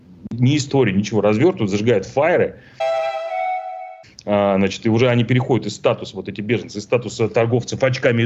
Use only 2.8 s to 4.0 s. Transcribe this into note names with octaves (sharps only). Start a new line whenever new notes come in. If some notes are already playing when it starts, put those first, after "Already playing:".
Already playing: E5 G5
F#5